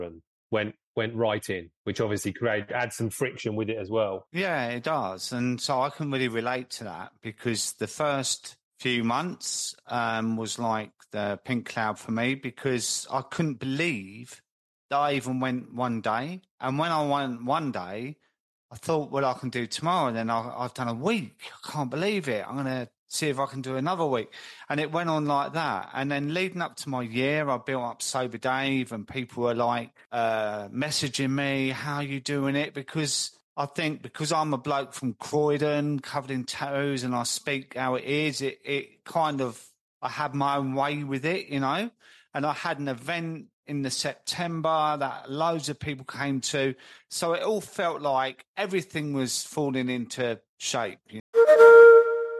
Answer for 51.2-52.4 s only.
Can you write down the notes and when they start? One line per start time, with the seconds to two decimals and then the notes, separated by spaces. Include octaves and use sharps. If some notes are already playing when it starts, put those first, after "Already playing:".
51.35 A#4
51.46 D#5
51.57 A#4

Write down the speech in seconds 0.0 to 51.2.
and went went right in, which obviously created add some friction with it as well. Yeah, it does, and so I can really relate to that because the first few months um, was like the pink cloud for me because I couldn't believe that I even went one day, and when I went one day. I thought, well, I can do tomorrow. And then I, have done a week. I can't believe it. I'm going to see if I can do another week. And it went on like that. And then leading up to my year, I built up Sober Dave and people were like, uh, messaging me, how you doing it? Because I think because I'm a bloke from Croydon covered in tattoos and I speak how it is, it, it kind of, I had my own way with it, you know, and I had an event in the September that loads of people came to. So it all felt like everything was falling into shape, you